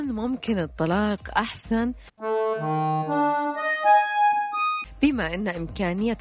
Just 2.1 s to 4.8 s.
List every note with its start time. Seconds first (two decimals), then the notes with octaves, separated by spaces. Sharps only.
2.20 A3
2.59 D#3
3.08 D4
3.57 D#5
3.85 G#5
4.53 D#6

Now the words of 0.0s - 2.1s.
ممكن الطلاق أحسن